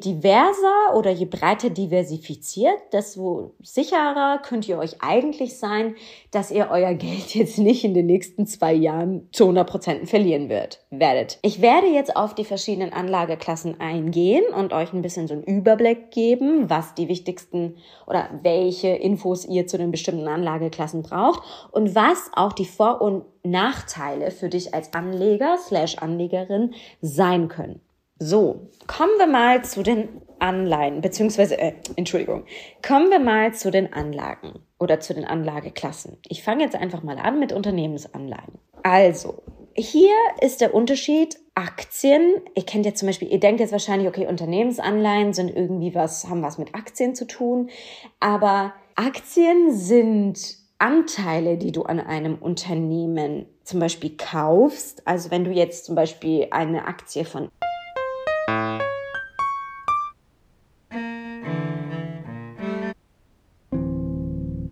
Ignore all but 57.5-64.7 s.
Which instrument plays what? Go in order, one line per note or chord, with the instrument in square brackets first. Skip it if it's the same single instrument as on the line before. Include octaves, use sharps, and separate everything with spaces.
[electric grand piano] F5
C5
D#5
A2
C#5
G6
C#6
D6
[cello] A#3
D3 E3
E3
A#2
G3 A3
[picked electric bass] D1 E3 C4